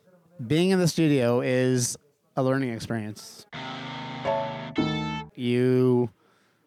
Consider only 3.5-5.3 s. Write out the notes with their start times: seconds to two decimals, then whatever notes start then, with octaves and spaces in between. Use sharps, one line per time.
3.54 D#2 C3
4.25 C#5 E5 A5
4.77 D2 D#3 A4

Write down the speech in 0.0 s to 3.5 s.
Being in the studio is a learning experience.